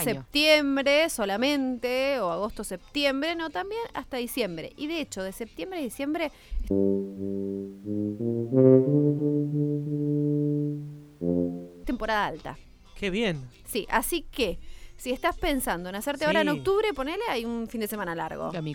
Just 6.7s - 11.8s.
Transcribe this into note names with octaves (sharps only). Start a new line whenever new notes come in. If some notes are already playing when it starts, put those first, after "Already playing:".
Already playing: G2
G2
G#2
A#2
C3
D3
D3
D3
D3
F2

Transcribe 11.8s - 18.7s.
temporada alta. Qué bien. Sí, así que si estás pensando en hacerte ahora en octubre, ponele hay un fin de semana largo. A mi